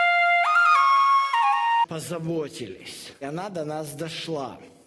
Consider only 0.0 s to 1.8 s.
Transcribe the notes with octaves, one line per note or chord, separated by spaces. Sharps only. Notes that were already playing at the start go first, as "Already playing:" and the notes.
Already playing: F5
D#6
F6
D#6
C#6
A#5
G#5
A#5